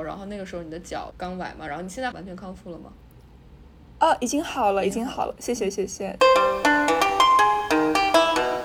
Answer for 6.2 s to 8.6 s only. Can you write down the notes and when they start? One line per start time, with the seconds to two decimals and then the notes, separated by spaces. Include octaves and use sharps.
6.21 C5
6.36 G3
6.65 D4
6.88 E3
7.01 G4
7.20 C6
7.39 G#4
7.71 D#3
7.95 G4
8.14 E4
8.36 B2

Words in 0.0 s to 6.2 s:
然后那个时候你的脚刚崴嘛，然后你现在完全康复了吗？哦，已经好了，已经好了，谢谢谢谢。